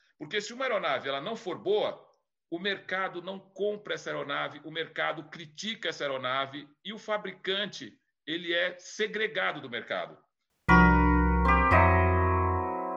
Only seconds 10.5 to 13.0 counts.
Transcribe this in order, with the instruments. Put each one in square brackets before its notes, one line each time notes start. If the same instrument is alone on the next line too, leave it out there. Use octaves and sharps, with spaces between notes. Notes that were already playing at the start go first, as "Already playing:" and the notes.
[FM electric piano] C2 F3 D4 [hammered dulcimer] F#4 A#4 B4
[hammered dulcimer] C4 G4
[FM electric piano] F2 [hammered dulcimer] F#3 E4 D#5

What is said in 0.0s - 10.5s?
Porque se uma aeronave ela não for boa, o mercado não compra essa aeronave, o mercado critica essa aeronave e o fabricante ele é segregado do mercado.